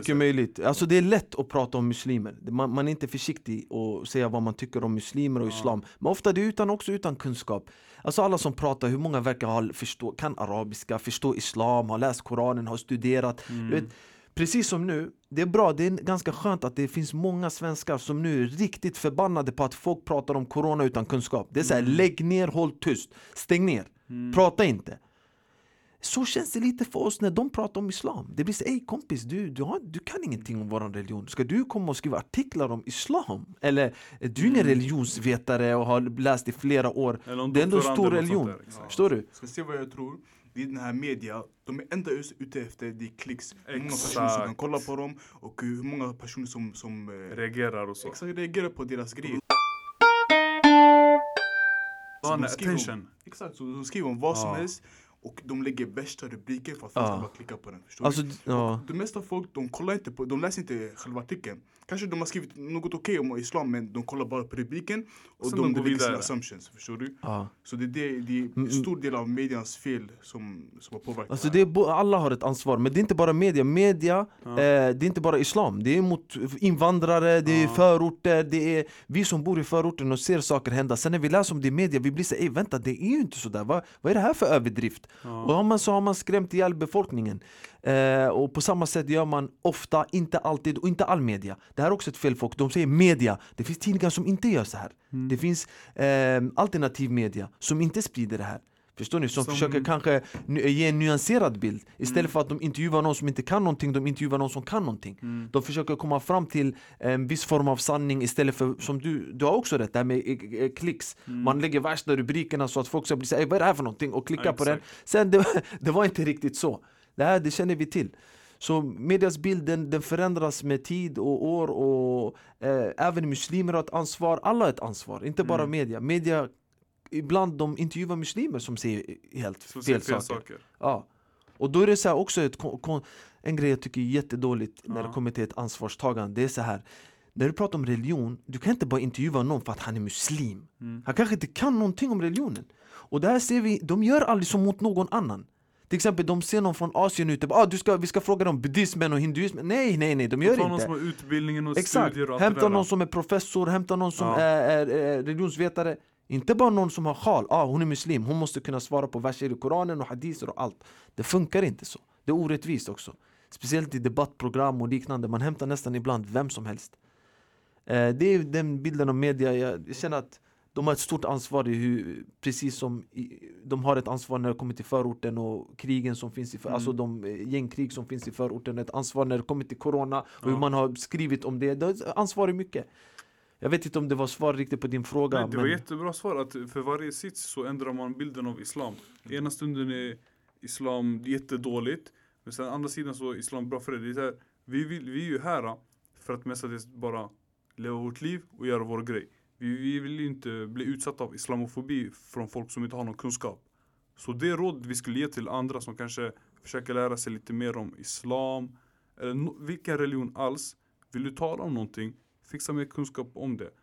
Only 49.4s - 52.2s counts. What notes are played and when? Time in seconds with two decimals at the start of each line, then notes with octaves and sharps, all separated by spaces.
49.50 D6
50.01 A#4
50.30 D#4
50.64 D4
51.37 G5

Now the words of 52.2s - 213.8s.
Så de skriver om-. Exakt, så de skriver om vad som helst och de lägger värsta rubriker för att folk ska bara klicka på den. Förstår Alltså, du? ja De mesta folk, de kollar inte på, de läser inte själva artikeln. Kanske de har skrivit något okej om islam men de kollar bara på rubriken och Sen de, de lägger sina assumptions. Förstår du? Ja. Så det är, det, det är Mm, en stor del av medians fel som, som har påverkat Alltså det är, alla har ett ansvar, men det är inte bara media, media Ja. eh, det är inte bara islam Det är mot invandrare, det är Ja. förorter, det är vi som bor i förorten och ser saker hända Sen när vi läser om det i media, vi blir så ey vänta det är ju inte sådär, vad, vad är det här för överdrift? Och har man, så har man skrämt ihjäl befolkningen eh, Och på samma sätt gör man ofta, inte alltid och inte all media Det här är också ett fel folk, de säger media Det finns tidningar som inte gör så här Mm. Det finns eh, alternativ media som inte sprider det här Förstår ni? Som, Som- försöker kanske ny- ge en nyanserad bild Istället Mm. för att de intervjuar någon som inte kan någonting, de intervjuar någon som kan någonting Mm. De försöker komma fram till en viss form av sanning istället för, som du, du har också rätt, det här med eh, eh, klicks Mm. Man lägger värsta rubrikerna så att folk ska bli såhär, vad är det här för någonting? Och klicka Ja, på den. Sen det, det var inte riktigt så Det här det känner vi till så medias bild den, den förändras med tid och år och eh, även muslimer har ett ansvar, alla har ett ansvar, inte bara Mm. media Media, ibland de intervjuar muslimer som säger helt Så fel, fel saker saker. Ja. Och då är det så här också ett, en grej jag tycker är jättedåligt när Ja. det kommer till ett ansvarstagande Det är så här när du pratar om religion, du kan inte bara intervjua någon för att han är muslim Mm. Han kanske inte kan någonting om religionen Och det här ser vi, de gör aldrig så mot någon annan Till exempel de ser någon från Asien ute, ah, du ska, vi ska fråga dem buddhismen och hinduismen. Nej nej nej, de gör någon inte. som har utbildningen och Exakt, studier och hämta det någon som är professor, hämta någon som Ja. är, är, är religionsvetare. Inte bara någon som har sjal, ah, hon är muslim, hon måste kunna svara på verser i Koranen och hadiser och allt. Det funkar inte så, det är orättvist också. Speciellt i debattprogram och liknande, man hämtar nästan ibland vem som helst. Eh, Det är den bilden av media, jag känner att de har ett stort ansvar i hur, precis som i, de har ett ansvar när det kommer till förorten och krigen som finns i, för, Mm. alltså de eh, gängkrig som finns i förorten, ett ansvar när det kommer till corona och hur man har skrivit om det, det är ansvar i mycket Jag vet inte om det var svar riktigt på din fråga Nej, det var men jättebra svar att för varje sits så ändrar man bilden av islam. Ena stunden är islam jättedåligt, men sen andra sidan så är islam bra för det. det är här, vi, vill, vi är ju här för att mestadels bara leva vårt liv och göra vår grej. Vi, vi vill ju inte bli utsatta av islamofobi från folk som inte har någon kunskap. Så det råd vi skulle ge till andra som kanske försöker lära sig lite mer om islam, eller no, vilken religion alls. Vill du tala om någonting, fixa mer kunskap om det.